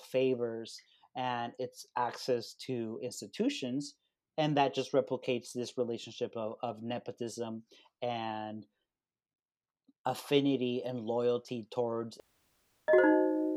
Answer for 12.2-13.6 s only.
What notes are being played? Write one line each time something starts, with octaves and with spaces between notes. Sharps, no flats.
D#5
F#4
C5
D#4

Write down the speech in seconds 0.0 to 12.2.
favors and its access to institutions and that just replicates this relationship of, of nepotism and affinity and loyalty towards